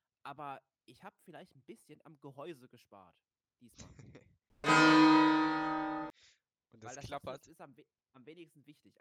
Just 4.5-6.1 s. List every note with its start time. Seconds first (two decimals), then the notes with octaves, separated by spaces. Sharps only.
4.64 D3 D#3 B3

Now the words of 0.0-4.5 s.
Aber ich habe vielleicht ein bisschen am Gehäuse gespart. Diesmal.